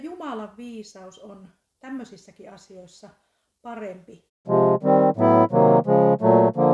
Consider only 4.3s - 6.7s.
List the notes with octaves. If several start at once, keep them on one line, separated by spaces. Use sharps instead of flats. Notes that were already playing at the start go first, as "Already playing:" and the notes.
C3 F3 G#3
D#3 G3 C4
A2 F#3 B3 E4
C3 D#3 F#3 A#3
C#3 F3 G#3
A#2 F#3 A3
D3 F3 A#3